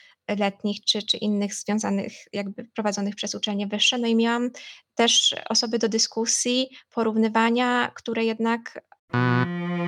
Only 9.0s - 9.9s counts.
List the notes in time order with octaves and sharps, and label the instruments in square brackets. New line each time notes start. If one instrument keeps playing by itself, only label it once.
[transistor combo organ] B2 [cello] F3